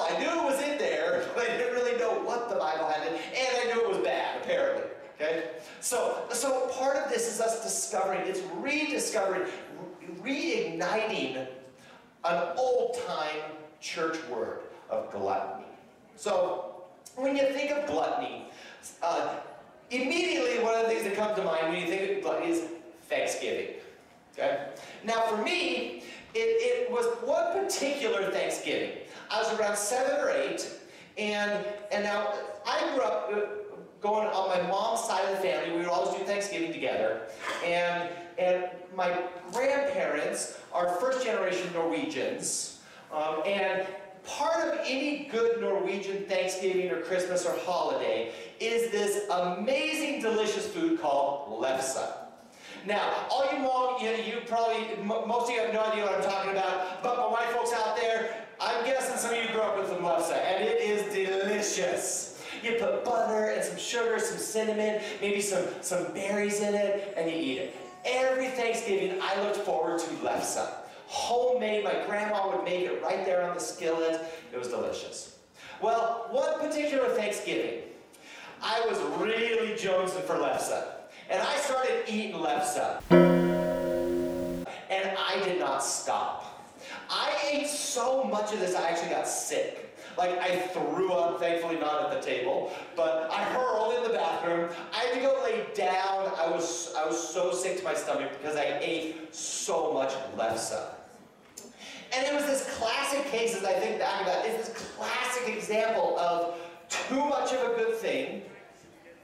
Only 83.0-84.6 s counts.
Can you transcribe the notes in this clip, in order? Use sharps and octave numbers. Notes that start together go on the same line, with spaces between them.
F3 C4 F4 C5 C#5 D#5